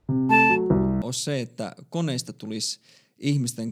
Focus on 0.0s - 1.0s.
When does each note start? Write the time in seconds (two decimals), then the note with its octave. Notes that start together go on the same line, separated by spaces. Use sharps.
0.09 C3
0.29 A3 A5
0.50 F#3
0.70 C2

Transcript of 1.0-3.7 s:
ole se, että koneista tulisi ihmisten